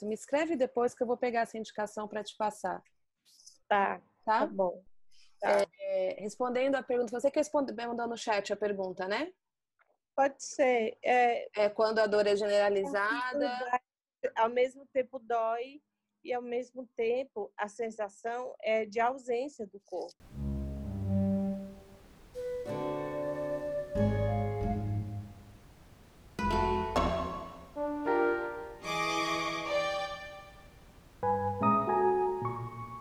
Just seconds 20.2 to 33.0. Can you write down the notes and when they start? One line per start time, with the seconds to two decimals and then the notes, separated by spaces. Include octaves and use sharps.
20.33 C#2
20.80 G2
21.10 G3
22.35 B4
22.65 D3 C4 F#4 D5
23.95 G#1 G#3 G#4 C#5
24.27 F5
24.61 F2 G#2
26.39 F1 G#3 B4
26.50 A3 F#4
26.96 D#1 F3 C4 E4 C#5
27.77 D4
28.06 F4 G4 A#4
28.83 E3 G#4 D#5 C#6 D6
29.67 D5 G5
31.23 G2 B4 G#5
31.60 A#2 G#3 C#4 E5 A#5 D#6
31.87 F#4 A4 G#5 A#5
32.42 A#2 C#6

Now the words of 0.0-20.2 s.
Me escreve depois que eu vou pegar essa indicação para te passar. Tá, tá, tá bom. Tá. É, respondendo a pergunta, você que respondeu no chat a pergunta, né? Pode ser. É, é quando a dor é generalizada. Ao mesmo tempo dói e ao mesmo tempo a sensação é de ausência do corpo.